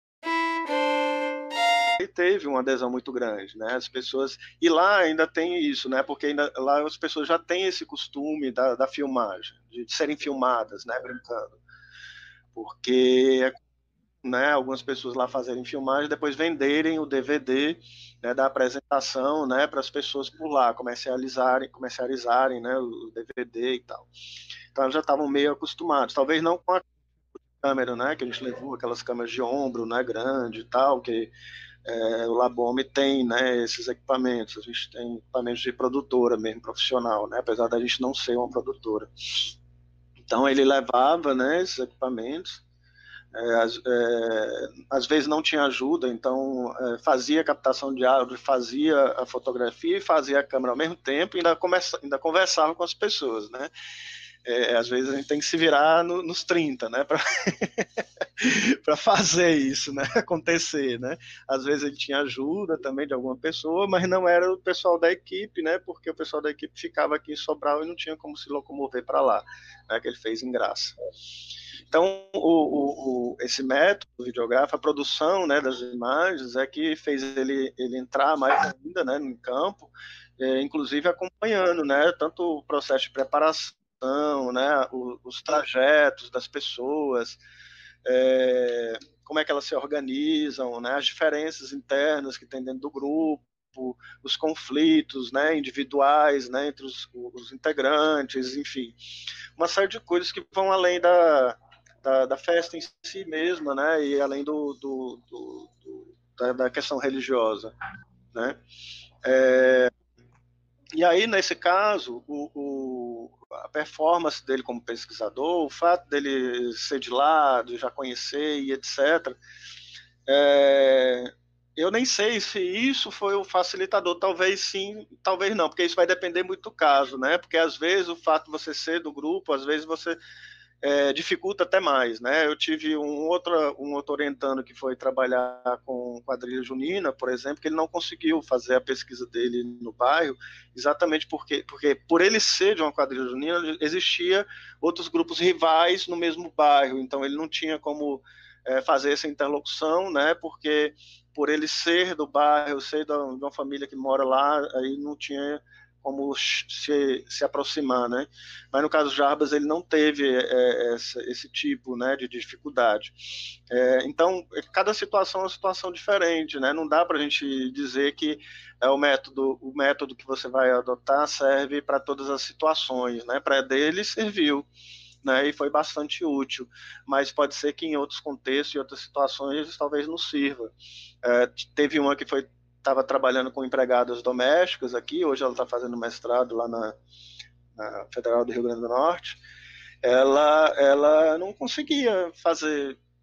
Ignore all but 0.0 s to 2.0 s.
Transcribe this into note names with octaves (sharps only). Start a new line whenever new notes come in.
E4
D4 C5
F5 A#5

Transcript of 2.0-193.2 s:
e teve uma adesão muito grande, né, as pessoas e lá ainda tem isso, né, porque ainda lá as pessoas já têm esse costume da, da filmagem, de, de serem filmadas, né, brincando, porque né, algumas pessoas lá fazerem filmagem, depois venderem o DVD né, da apresentação, né, para as pessoas por lá comercializarem, comercializarem, né, o DVD e tal. Então já estavam meio acostumados, talvez não com a câmera, né, que a gente levou, aquelas câmeras de ombro, né, grande e tal, que é, o Labome tem, né, esses equipamentos, a gente tem equipamentos de produtora mesmo, profissional, né, apesar da gente não ser uma produtora. Então ele levava, né, esses equipamentos, é, é, às, vezes não tinha ajuda, então é, fazia captação de áudio, fazia a fotografia e fazia a câmera ao mesmo tempo e ainda, ainda conversava com as pessoas, né? é, às vezes a gente tem que se virar no, nos 30, né, para fazer isso, né, acontecer, né. Às vezes ele tinha ajuda também de alguma pessoa, mas não era o pessoal da equipe, né, porque o pessoal da equipe ficava aqui em Sobral e não tinha como se locomover para lá, né, que ele fez em graça. Então, o, o, o, esse método videográfico, a produção né, das imagens, é que fez ele, ele entrar mais ainda né, no campo, é, inclusive acompanhando né, tanto o processo de preparação, né, os, os trajetos das pessoas, é, como é que elas se organizam, né, as diferenças internas que tem dentro do grupo, os conflitos né, individuais né, entre os, os, integrantes, enfim, uma série de coisas que vão além da, da, da festa em si mesma, né, e além do, do, do, do da, da, questão religiosa, né. É, e aí, nesse caso, o, o, a performance dele como pesquisador, o fato dele ser de lá, de já conhecer e etc., é, eu nem sei se isso foi o facilitador, talvez sim, talvez não, porque isso vai depender muito do caso, né? Porque às vezes o fato de você ser do grupo, às vezes você é, dificulta até mais, né? Eu tive um outro, um outro orientando que foi trabalhar com quadrilha junina, por exemplo, que ele não conseguiu fazer a pesquisa dele no bairro, exatamente porque, porque por ele ser de uma quadrilha junina, existia outros grupos rivais no mesmo bairro, então ele não tinha como é, fazer essa interlocução, né? Porque por ele ser do bairro, ser de uma família que mora lá, aí não tinha como se, se aproximar, né? Mas no caso Jarbas ele não teve é, esse, esse, tipo, né, de dificuldade. É, então cada situação é uma situação diferente, né? Não dá para a gente dizer que é o método, o método que você vai adotar serve para todas as situações, né? Para dele serviu. Né, e foi bastante útil, mas pode ser que em outros contextos e outras situações talvez não sirva. É, teve uma que foi estava trabalhando com empregadas domésticas aqui, hoje ela está fazendo mestrado lá na, na, Federal do Rio Grande do Norte, ela, ela não conseguia fazer